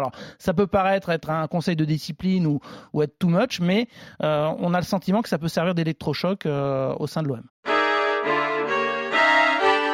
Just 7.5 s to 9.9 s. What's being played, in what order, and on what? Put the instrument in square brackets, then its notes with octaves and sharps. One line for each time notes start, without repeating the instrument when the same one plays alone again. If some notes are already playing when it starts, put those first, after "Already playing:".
[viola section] D#4 G#4 A#4 D5 E5
D3 E4 F4
A#3 G4 C#5
C#4 D#4 E5 F5 A#5
D4 G4 A4 G5 A5 B5